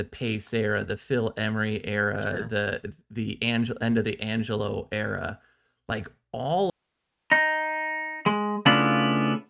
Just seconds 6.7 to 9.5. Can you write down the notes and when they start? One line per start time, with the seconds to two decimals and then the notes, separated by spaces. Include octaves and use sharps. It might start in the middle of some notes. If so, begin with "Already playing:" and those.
7.32 D#4
8.26 G#3
8.66 C#3 A3 B3 D4 E4 F4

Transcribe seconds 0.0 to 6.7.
Pace era, the Phil Emery era, Sure. the the Angel end of the Angelo era, like all